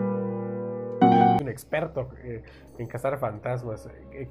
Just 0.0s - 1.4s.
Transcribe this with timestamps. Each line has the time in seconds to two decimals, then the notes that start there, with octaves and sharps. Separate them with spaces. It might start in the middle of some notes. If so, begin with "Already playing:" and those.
Already playing: A#2 G3 B4
1.01 A#2 F#3 F#5
1.12 G5
1.21 F#5